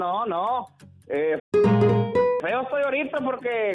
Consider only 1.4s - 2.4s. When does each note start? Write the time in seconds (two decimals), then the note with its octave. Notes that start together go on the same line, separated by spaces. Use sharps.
1.54 G#4
1.63 A#2 G#3 A#4
1.81 G#4
1.89 A#4
2.15 B4